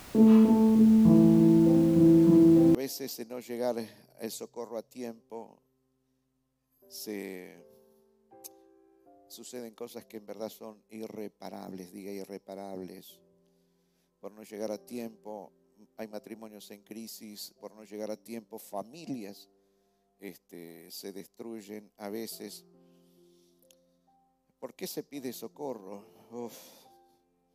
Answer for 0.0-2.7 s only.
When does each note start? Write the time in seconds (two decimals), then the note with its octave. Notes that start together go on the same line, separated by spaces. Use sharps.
0.15 A3
0.45 A3
0.75 A3
1.05 E3
1.36 E3
1.66 C4
1.96 E3
2.26 E3
2.56 C4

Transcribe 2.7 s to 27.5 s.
veces en no llegar el socorro a tiempo, se suceden cosas que en verdad son irreparables, diga irreparables. Por no llegar a tiempo, hay matrimonios en crisis, por no llegar a tiempo, familias este, se destruyen a veces. ¿Por qué se pide socorro?